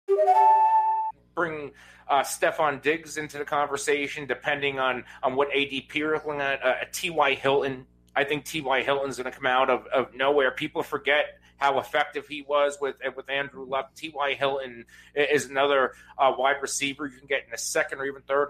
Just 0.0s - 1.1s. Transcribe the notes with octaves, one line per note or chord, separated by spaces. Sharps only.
G4
D#5
F#5
A5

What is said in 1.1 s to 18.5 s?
bring uh, Stefon Diggs into the conversation, depending on on what ADP you're looking at. Uh, T.Y. Hilton, I think T.Y. Hilton's going to come out of, of nowhere. People forget how effective he was with with Andrew Luck. T.Y. Hilton is another uh, wide receiver you can get in the second or even third